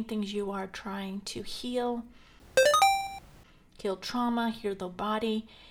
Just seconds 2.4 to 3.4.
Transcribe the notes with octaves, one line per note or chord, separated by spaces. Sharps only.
C5
D5
D#6
G5